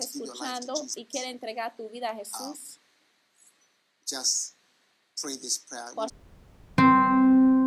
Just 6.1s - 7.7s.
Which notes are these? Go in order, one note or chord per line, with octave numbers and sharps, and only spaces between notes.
C4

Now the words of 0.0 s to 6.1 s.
escuchando y quieres entregar tu vida a Jesús, por